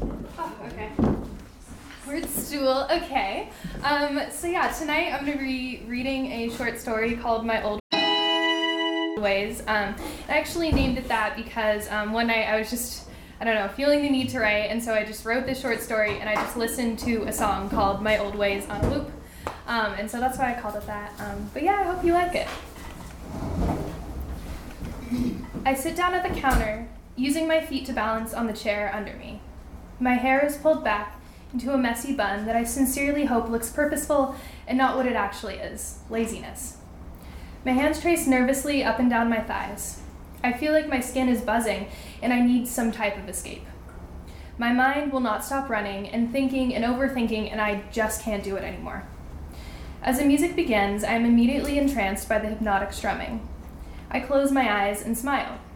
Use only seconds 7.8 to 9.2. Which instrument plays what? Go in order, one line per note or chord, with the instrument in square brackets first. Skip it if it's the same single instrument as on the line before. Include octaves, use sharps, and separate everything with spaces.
[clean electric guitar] E4 G#4 [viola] B5